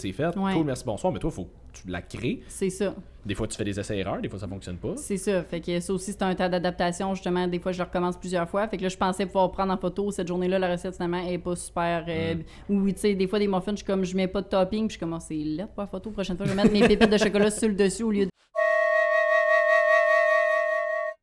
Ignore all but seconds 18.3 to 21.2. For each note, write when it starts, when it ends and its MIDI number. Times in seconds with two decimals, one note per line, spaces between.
18.55 21.08 75
18.55 21.08 76
18.55 21.08 85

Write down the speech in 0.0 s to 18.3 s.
c'est fait. Ouais. Cool, merci, bonsoir. Mais toi, faut que tu la crées. C'est ça. Des fois, tu fais des essais-erreurs, des fois, ça fonctionne pas. C'est ça. Fait que ça aussi, c'est un temps d'adaptation. Justement, des fois, je le recommence plusieurs fois. Fait que là, je pensais pouvoir prendre en photo cette journée-là. La recette, finalement, elle est pas super. euh, Ou, tu sais, des fois, des muffins, je suis comme, je mets pas de topping. Puis je commence, c'est lettre pour la photo. Prochaine fois, je vais mettre mes pépites de chocolat sur le dessus au lieu de